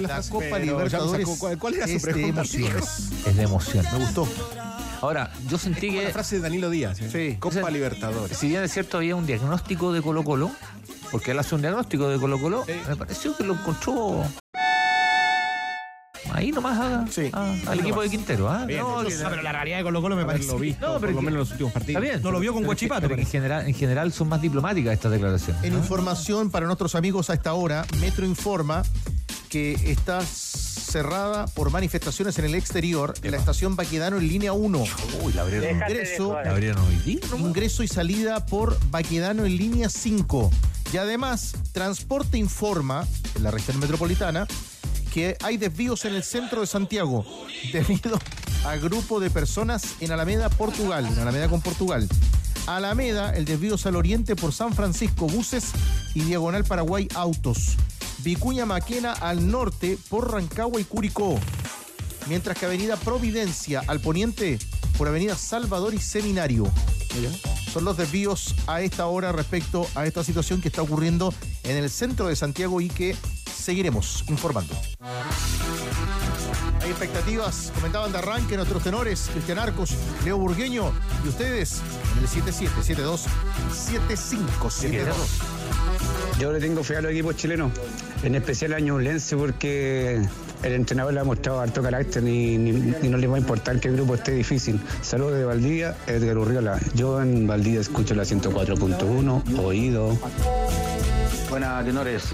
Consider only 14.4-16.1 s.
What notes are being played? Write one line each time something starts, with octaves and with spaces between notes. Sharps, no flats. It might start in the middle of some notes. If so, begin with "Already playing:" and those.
F#5 A5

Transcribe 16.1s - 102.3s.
ahí nomás a- Sí. a- Ahí al equipo nomás. de Quintero. ¿ah? Bien, No, entonces, Ah, pero la realidad de Colo Colo me parece. Haberlo visto, No, pero por lo menos en los últimos partidos. Está bien. No lo vio con Guachipato, pero En general, en general son más diplomáticas estas declaraciones. En ¿no? información para nuestros amigos a esta hora, Metro informa que está cerrada por manifestaciones en el exterior en la estación Baquedano en línea 1. Uy, la abrieron, Ingreso, la abrieron hoy día. ingreso y salida por Baquedano en línea 5. Y además, Transporte informa, en la región metropolitana, que hay desvíos en el centro de Santiago debido a grupo de personas en Alameda, Portugal, en Alameda con Portugal. Alameda, el desvío es al oriente por San Francisco, buses y diagonal Paraguay, autos. Vicuña Maquena al norte por Rancagua y Curicó. Mientras que Avenida Providencia al poniente por Avenida Salvador y Seminario. Son los desvíos a esta hora respecto a esta situación que está ocurriendo en el centro de Santiago y que seguiremos informando. Hay expectativas, comentaban de arranque nuestros tenores, Cristian Arcos, Leo Burgueño y ustedes en el 7772-7572. Yo le tengo fe a los equipos chilenos, en especial a Ñublense porque el entrenador le ha mostrado harto carácter y, no le va a importar que el grupo esté difícil. Saludos de Valdivia, Edgar Urriola. Yo en Valdivia escucho la 104.1, oído. Buenas, tenores.